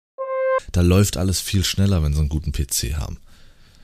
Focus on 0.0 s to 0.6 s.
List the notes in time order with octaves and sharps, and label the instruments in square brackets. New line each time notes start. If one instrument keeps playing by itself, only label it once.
[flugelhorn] C5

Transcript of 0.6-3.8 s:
Da läuft alles viel schneller, wenn sie einen guten PC haben.